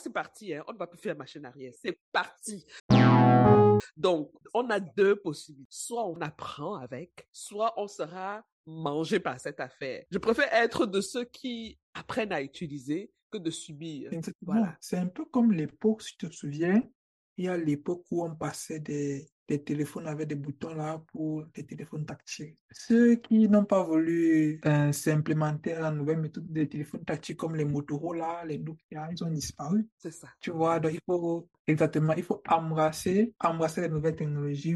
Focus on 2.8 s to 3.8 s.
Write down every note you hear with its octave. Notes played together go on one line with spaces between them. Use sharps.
B2 E3 G#3 C4
A2 G#3 G#4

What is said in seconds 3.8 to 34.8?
Donc, on a deux possibilités. Soit on apprend avec, soit on sera mangé par cette affaire. Je préfère être de ceux qui apprennent à utiliser que de subir. Voilà. C'est un peu comme l'époque, si tu te souviens, il y a l'époque où on passait des, des téléphones avec des boutons là pour les téléphones tactiles. Ceux qui n'ont pas voulu euh, s'implémenter à la nouvelle méthode des téléphones tactiles comme les Motorola, les Nokia, ils ont disparu. C'est ça. Tu vois, donc il faut exactement, il faut embrasser, embrasser les nouvelles technologies,